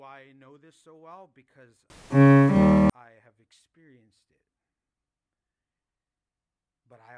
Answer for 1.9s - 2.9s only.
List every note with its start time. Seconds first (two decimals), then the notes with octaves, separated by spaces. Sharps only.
2.13 C#3
2.53 D#2 G3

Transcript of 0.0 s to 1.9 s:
I know this so well? Because